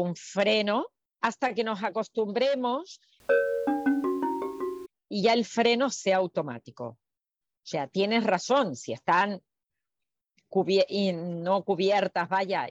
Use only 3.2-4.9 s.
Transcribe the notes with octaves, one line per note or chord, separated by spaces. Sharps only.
A#4 C#5
D4
C#4
F#4
E4
G4
F#4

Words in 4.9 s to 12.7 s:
y ya el freno sea automático. O sea, tienes razón, si están no cubiertas, vaya,